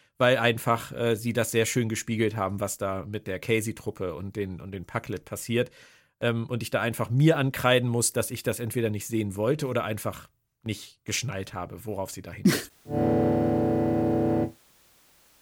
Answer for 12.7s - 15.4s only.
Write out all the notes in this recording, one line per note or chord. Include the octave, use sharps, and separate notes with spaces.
E2 A2 D3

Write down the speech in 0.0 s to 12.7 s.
weil einfach äh, sie das sehr schön gespiegelt haben, was da mit der Casey-Truppe und den, und den Packlet passiert. Ähm, und ich da einfach mir ankreiden muss, dass ich das entweder nicht sehen wollte oder einfach nicht geschnallt habe, worauf sie da hinaus